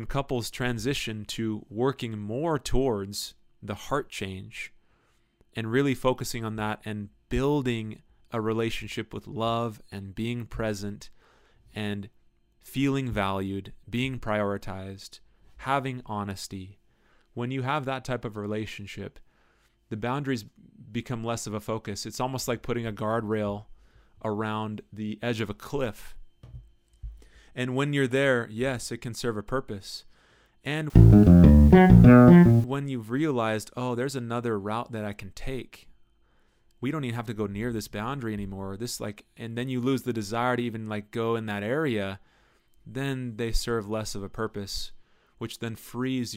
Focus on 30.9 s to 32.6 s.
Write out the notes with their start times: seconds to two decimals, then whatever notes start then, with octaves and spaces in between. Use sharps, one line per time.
30.95 A1
31.13 G#2
31.26 F2
31.44 D2
31.73 F#3
31.90 A#1
32.04 B2
32.28 F3
32.45 A#2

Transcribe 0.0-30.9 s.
couples transition to working more towards the heart change and really focusing on that and building a relationship with love and being present and feeling valued, being prioritized, having honesty. When you have that type of relationship, the boundaries become less of a focus. It's almost like putting a guardrail around the edge of a cliff. And when you're there, yes, it can serve a purpose. And